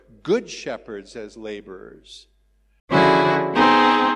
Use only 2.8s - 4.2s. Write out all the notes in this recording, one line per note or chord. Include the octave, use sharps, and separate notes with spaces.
D3 F3 C#4 E4 F#4 G#4
B3 C4 D#4 G#4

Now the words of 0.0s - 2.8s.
good shepherds as laborers